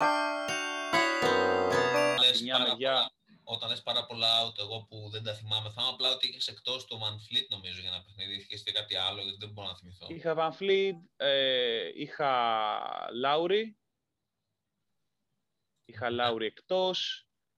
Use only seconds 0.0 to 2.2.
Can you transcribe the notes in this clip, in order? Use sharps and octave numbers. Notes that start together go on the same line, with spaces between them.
D4 E5 G5 C#6 F6 C7
F#4 G6 F7
E4 F#4 C#5 F#5 D#6 B6 C7
F#2 B3 C4
C3 B3 A5 D#6 G#6
D4 C#6 D7 F7